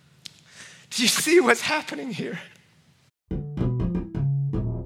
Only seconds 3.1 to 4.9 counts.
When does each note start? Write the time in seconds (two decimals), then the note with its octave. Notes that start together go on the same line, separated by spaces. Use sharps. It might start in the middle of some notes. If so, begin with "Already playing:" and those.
3.31 D3
3.57 B2 B3
3.80 F3
3.95 E4
4.15 C#3
4.53 D1 A#1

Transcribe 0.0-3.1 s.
Do you see what's happening here?